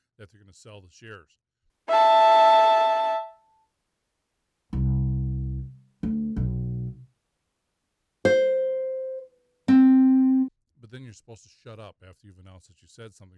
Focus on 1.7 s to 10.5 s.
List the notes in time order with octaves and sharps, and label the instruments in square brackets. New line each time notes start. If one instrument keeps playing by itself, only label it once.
[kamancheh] E5 A5
[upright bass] C2
D2
B1
[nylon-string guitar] C5
C4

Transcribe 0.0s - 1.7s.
that they're going to sell the shares.